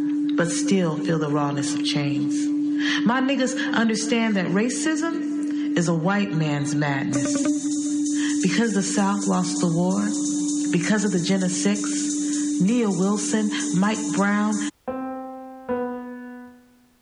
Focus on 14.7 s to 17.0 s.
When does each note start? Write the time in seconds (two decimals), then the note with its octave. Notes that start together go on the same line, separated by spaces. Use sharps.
14.88 C4
15.69 B3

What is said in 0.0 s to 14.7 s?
but still feel the rawness of chains. My niggas understand that racism is a white man's madness. Because the South lost the war, because of the Gen of Six, Nia Wilson, Mike Brown,